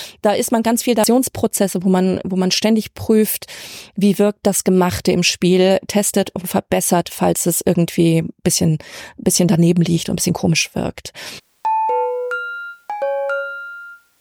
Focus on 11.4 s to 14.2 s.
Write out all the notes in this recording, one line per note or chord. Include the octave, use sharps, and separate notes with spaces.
A5
B4
F6
G#5
C#5
F6